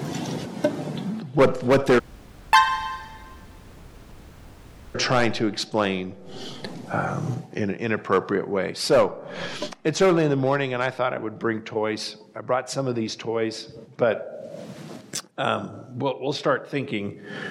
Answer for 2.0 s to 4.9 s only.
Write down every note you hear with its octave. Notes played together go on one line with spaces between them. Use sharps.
A5 C6 G6 A#6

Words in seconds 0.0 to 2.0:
what what they're